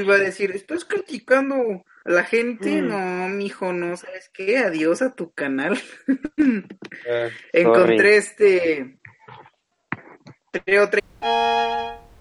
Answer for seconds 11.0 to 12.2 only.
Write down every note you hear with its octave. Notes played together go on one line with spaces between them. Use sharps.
A#3 G#5